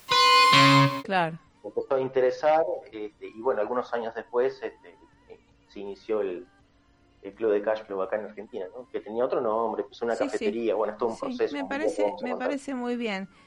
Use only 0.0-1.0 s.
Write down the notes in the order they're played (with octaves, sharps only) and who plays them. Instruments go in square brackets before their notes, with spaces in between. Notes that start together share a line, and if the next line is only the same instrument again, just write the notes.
[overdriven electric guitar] B4 [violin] C6
[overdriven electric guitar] C#3